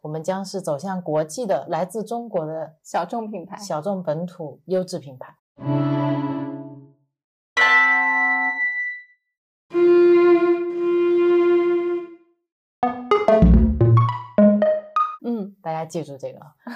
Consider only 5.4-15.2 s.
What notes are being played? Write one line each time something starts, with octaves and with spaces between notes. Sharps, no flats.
C#3 D4 E4
C4 F#5 A5 B6
F4
F4
B3
G#4
A3
A#1
D2
A#2
C#6
B5
G#3
D#5
D#6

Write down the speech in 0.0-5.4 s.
我们将是走向国际的，来自中国的小众品牌。小众本土优质品牌。